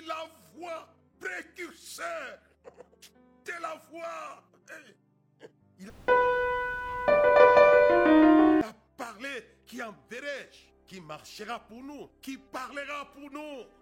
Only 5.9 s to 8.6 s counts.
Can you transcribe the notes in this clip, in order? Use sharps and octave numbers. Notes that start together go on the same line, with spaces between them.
B4
D5
B4
D5
B4
D5
B4
F4
D#4
F4
F#4